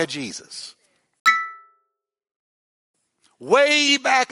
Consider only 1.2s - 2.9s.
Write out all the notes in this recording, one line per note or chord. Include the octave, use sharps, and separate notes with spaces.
E6 A6 B6 C#7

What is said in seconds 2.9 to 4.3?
Way back